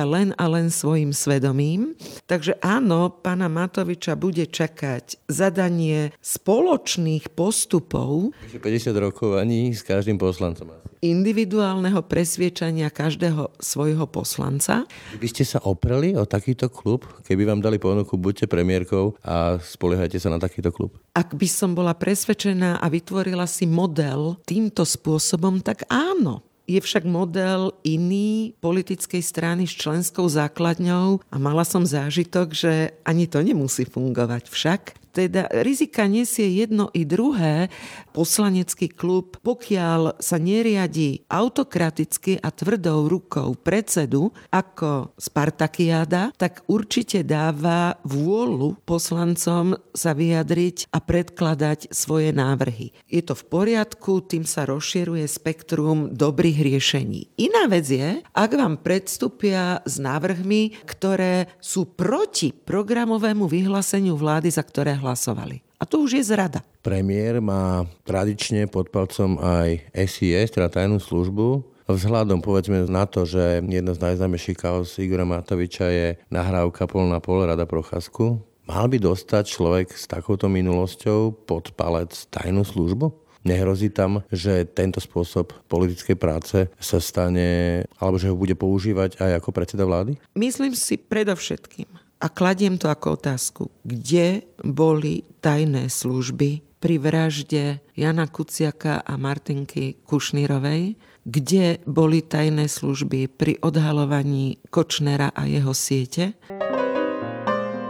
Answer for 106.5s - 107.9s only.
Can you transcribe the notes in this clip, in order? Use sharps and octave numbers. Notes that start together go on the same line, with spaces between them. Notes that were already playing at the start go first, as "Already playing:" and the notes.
Already playing: G3
C#5 D#5
C4 C5
B4 C#5
D#4 B4 C#5
A#2
G#3 C5 D5
B3